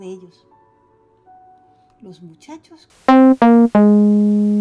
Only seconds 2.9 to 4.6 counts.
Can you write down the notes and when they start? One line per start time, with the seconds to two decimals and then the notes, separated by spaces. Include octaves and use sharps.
3.08 C4
3.42 A#3
3.75 G#3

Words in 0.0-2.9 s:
de ellos. Los muchachos